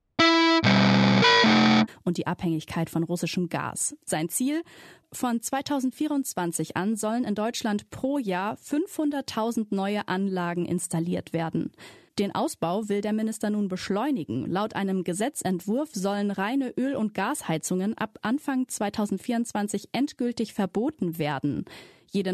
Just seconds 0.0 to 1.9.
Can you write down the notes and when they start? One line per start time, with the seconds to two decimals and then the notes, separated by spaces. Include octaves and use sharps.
0.20 E4
0.64 B2 G3
1.22 A#4 B5
1.44 A3 D#4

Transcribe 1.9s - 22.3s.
und die Abhängigkeit von russischem Gas. Sein Ziel? Von 2024 an sollen in Deutschland pro Jahr 500.000 neue Anlagen installiert werden. Den Ausbau will der Minister nun beschleunigen. Laut einem Gesetzentwurf sollen reine Öl- und Gasheizungen ab Anfang 2024 endgültig verboten werden. Jede